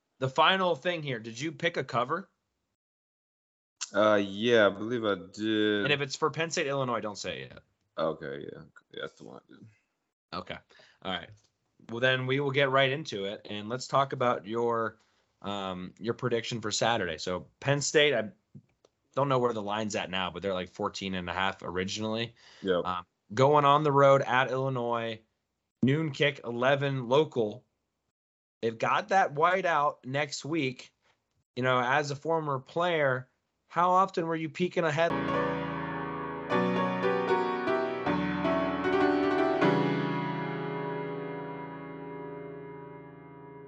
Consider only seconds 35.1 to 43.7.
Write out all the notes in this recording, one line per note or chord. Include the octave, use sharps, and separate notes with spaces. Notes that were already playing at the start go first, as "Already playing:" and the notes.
Already playing: E2 C#3 E3 G3 C#4 A#4 C#5
C#5
B4 D5
B2 F#3 C#4 B4 D5
A#4 C#5
G4 B4
F#4 A#4
E4 G4
E2 D3 F#3
C#4 E4
F#4
G4
D4 F#4
G4
F#4
E4 G4
C#3 E3 G3 D4 F#4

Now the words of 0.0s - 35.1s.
the final thing here. Did you pick a cover? Uh, yeah, I believe I did. And if it's for Penn State, Illinois, don't say it yet. okay, yeah, yeah, that's the one I did. Okay. All right. Well, then we will get right into it, and let's talk about your um, your prediction for Saturday. So Penn State, I don't know where the line's at now, but they're like 14 and a half originally. Yep. Uh, Going on the road at Illinois, noon kick 11 local. They've got that white out next week. You know, as a former player, how often were you peeking ahead